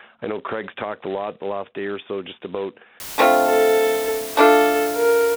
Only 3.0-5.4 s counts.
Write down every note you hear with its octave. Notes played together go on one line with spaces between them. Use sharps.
D3 A3 C4 F4
A4
A3 D4 F4 A4
A#4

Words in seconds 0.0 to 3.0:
I know Craig's talked a lot the last day or so just about